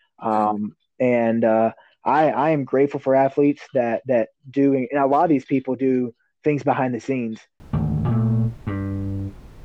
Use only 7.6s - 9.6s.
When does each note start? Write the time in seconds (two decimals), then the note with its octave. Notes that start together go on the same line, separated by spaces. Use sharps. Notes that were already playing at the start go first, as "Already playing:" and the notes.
7.73 G#1 D2
8.08 A#2 A3
8.67 G2